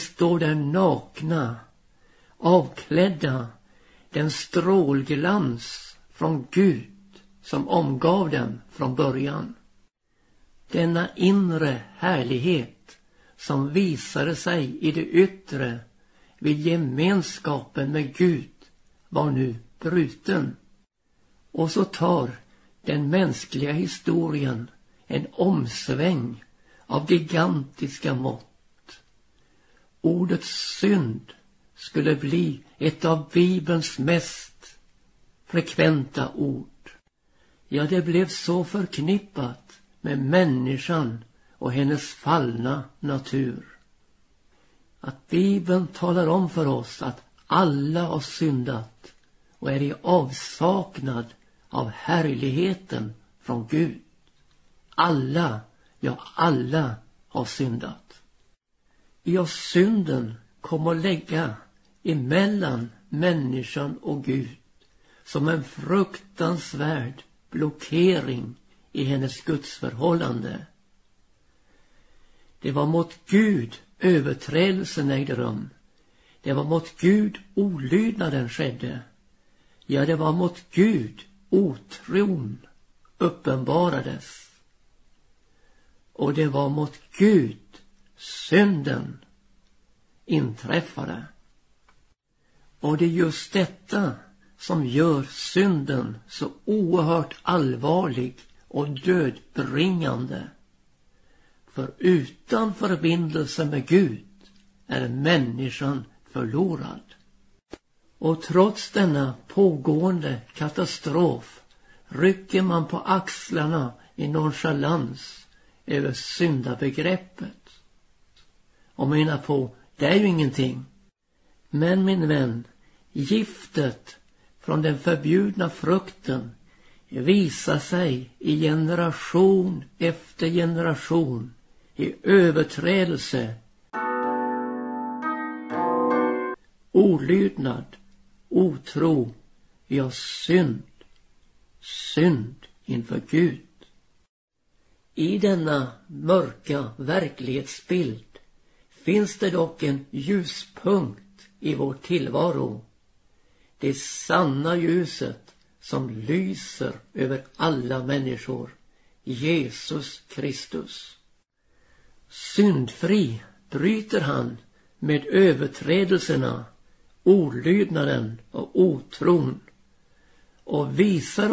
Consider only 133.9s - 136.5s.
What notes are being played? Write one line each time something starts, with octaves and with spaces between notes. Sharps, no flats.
A3 B3 F#4 A4
D3
D#4
B2 D#3 F3
D4 F#4 C5 C#6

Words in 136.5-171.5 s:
olydnad, otro, ja synd, synd inför Gud. I denna mörka verklighetsbild finns det dock en ljuspunkt i vår tillvaro det sanna ljuset som lyser över alla människor, Jesus Kristus. Syndfri bryter han med överträdelserna, olydnaden och otron och visar